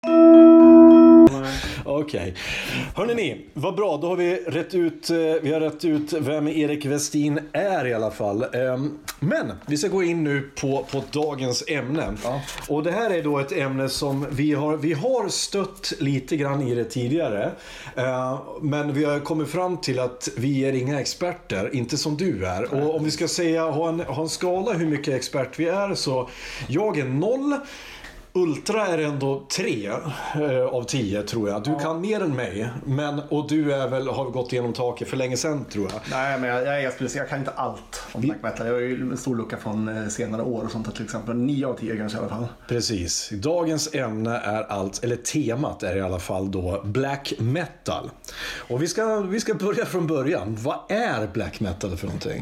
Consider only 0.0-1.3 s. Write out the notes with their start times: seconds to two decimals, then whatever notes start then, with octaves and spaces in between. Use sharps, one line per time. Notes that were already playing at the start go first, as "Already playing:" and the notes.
0.03 B3 E4 E5
0.32 B3 E4
0.60 B3 E4
0.88 B3 E4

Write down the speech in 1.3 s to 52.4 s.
Okej. Hörrni ni, vad bra. Då har vi rätt ut, eh, vi har rätt ut vem Erik Westin är i alla fall. Men vi ska gå in nu på, på dagens ämne. Och det här är då ett ämne som vi har, vi har stött lite grann i det tidigare. Eh, Men vi har kommit fram till att vi är inga experter, inte som du är. Och om vi ska säga, ha en, ha en skala hur mycket expert vi är så jag är noll. Ultra är ändå tre eh, av tio tror jag. Du kan mer än mig. Men, och du är väl, har gått igenom taket för länge sedan tror jag. Nej, men jag, jag, är speciell. jag kan inte allt om black metal. Jag har ju en stor lucka från eh, senare år och sånt. Till exempel 9 av 10 kanske i alla fall. Precis. Dagens ämne är allt, eller temat är i alla fall då black metal. Och vi ska, vi ska börja från början. Vad är black metal för någonting?